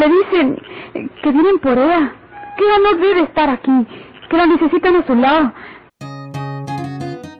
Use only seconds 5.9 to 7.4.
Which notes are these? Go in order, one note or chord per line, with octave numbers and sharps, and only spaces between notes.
C#3 D#5
C#3 D#5
C#3 G#4
F4
F#4
B3 F4
D#4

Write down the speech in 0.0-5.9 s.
le dicen que vienen por ella, que ella no debe estar aquí, que la necesitan a su lado.